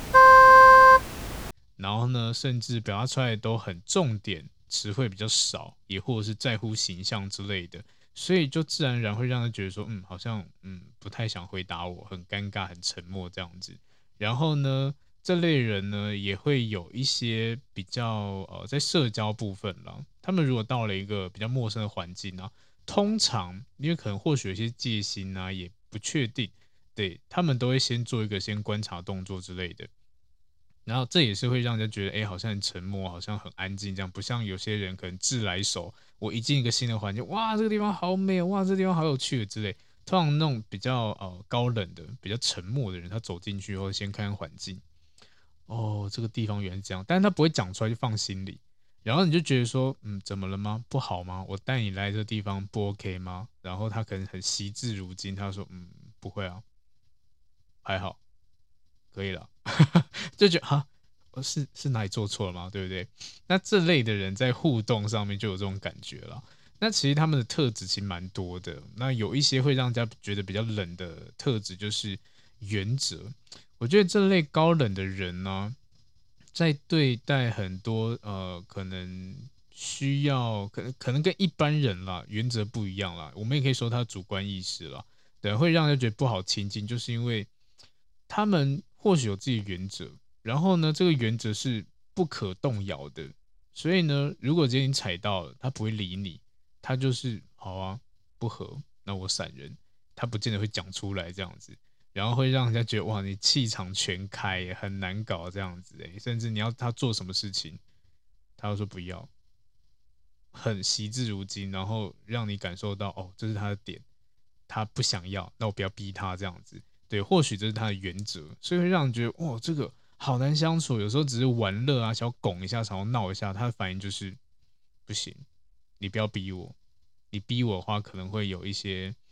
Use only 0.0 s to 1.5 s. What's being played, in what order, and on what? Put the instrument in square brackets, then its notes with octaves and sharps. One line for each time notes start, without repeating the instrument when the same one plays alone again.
[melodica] C5